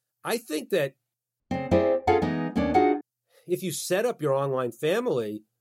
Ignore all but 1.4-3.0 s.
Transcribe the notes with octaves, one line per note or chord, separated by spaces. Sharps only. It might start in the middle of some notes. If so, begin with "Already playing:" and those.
C#3 C4
C4 E4 G4 G#4 C5 D5
C#4 F4 G#4 A4 F5 F#5
E3 G#3 B3 D#4
D#2 B3 C#4 D4 D5
D4 D#4 F4 F#4 G#4 F#5